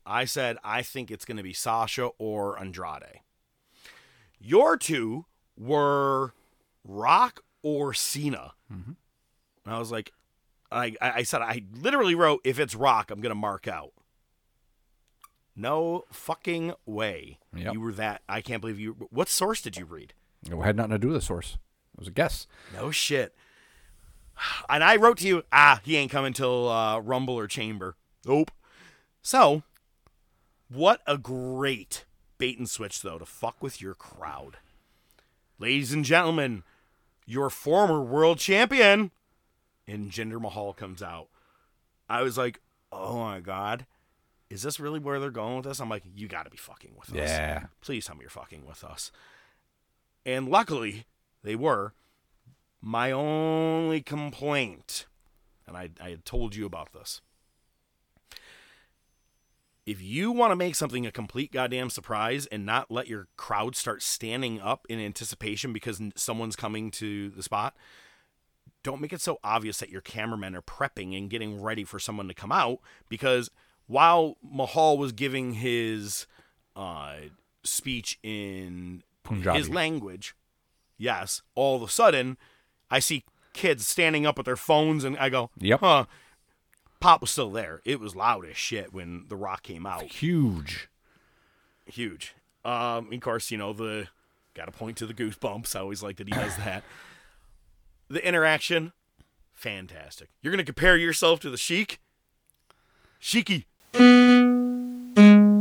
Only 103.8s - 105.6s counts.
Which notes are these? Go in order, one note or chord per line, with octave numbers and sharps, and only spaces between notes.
B3
G#3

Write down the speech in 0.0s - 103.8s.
I said I think it's going to be Sasha or Andrade. Your two were Rock or Cena. Mm-hmm. And I was like, I I I said I literally wrote if it's Rock, I'm going to mark out. No fucking way. Yep. You were that. I can't believe you. What source did you read? It had nothing to do with the source. It was a guess. No shit. And I wrote to you, ah, he ain't coming till uh, Rumble or Chamber. Nope. So, what a great bait and switch, though, to fuck with your crowd. Ladies and gentlemen, your former world champion, and Jinder Mahal comes out. I was like, oh my God, is this really where they're going with this? I'm like, you got to be fucking with us. Yeah. Please tell me you're fucking with us. And luckily, they were. My only complaint, and I, I had told you about this. If you want to make something a complete goddamn surprise and not let your crowd start standing up in anticipation because someone's coming to the spot, don't make it so obvious that your cameramen are prepping and getting ready for someone to come out because while Mahal was giving his uh, speech in Punjabi. his language, yes, all of a sudden I see kids standing up with their phones and I go, Yep. huh. Pop was still there. It was loud as shit when The Rock came out Huge. huge. Um, of course, you know the got to point to the goosebumps. I always like that he does that. the interaction, fantastic. You're gonna compare yourself to the Sheik. Sheiky